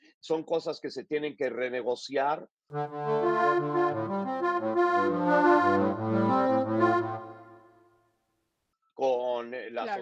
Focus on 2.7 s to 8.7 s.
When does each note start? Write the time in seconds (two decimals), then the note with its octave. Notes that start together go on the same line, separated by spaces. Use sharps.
2.72 D3
2.89 D3
3.06 A3
3.22 F4
3.40 D3
3.57 D3
3.74 F4
3.91 A2
4.08 G3
4.25 C4
4.42 F4
4.58 A2
4.76 F4
4.92 G2
5.10 F3
5.26 D4
5.44 F4
5.60 G2
5.77 A2
5.95 A2
6.11 G3
6.28 C4
6.46 A2
6.63 A2
6.79 F4
6.96 A2